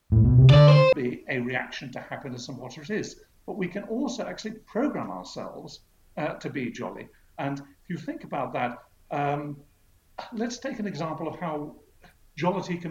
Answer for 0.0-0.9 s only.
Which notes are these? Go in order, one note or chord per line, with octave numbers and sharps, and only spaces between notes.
A2
B2
C3
D3 D5
C5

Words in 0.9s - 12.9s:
be a reaction to happiness and what it is. But we can also actually program ourselves uh, to be jolly. And if you think about that, um, let's take an example of how jollity can